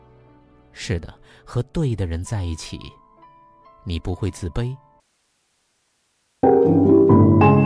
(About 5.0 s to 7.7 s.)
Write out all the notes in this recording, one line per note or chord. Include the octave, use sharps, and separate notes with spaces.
G4 G#4 A#4 F#5 G5
G2 E3 C#4
G3 E4
G1 A2 B5
C#3 G#3 G#5 C6 E7